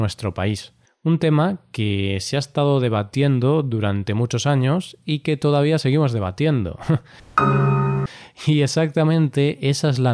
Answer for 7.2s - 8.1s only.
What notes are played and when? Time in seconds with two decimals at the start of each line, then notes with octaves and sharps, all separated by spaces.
7.38 C#2 C#3 G3 D#6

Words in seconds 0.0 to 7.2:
nuestro país un tema que se ha estado debatiendo durante muchos años y que todavía seguimos debatiendo.